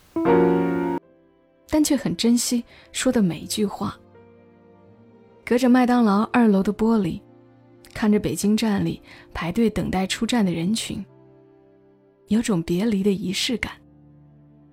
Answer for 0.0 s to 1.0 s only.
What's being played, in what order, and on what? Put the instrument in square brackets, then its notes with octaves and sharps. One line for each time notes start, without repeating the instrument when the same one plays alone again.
[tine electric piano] E4
[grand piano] F3 A#3 C#4 F#4 A#4 [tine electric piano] F4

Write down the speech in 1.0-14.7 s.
但却很珍惜说的每一句话。隔着麦当劳二楼的玻璃，看着北京站里排队等待出站的人群，有种别离的仪式感。